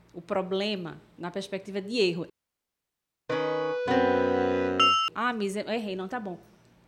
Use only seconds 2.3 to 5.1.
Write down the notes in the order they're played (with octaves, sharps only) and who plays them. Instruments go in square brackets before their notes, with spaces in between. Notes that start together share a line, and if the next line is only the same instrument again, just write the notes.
[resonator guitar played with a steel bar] D#3 C#4 [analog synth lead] B4
[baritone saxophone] F#2 [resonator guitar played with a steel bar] B3 C4
[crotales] E6 F7